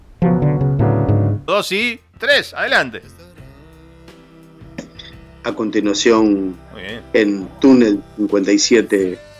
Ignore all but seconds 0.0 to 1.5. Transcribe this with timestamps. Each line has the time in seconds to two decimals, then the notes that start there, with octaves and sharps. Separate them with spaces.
0.22 C#2 B2 F3 F#3 B3
0.42 D3
0.61 C#3
0.79 D2 A2 C#3 F#3 B3 D4
1.08 G#2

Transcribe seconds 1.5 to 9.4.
2 y 3, adelante. A continuación, en Túnel 57,